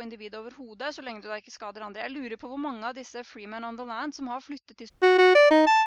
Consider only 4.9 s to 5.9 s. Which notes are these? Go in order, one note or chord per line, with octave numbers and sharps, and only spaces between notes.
F#4
F#4
D5
D#4
A5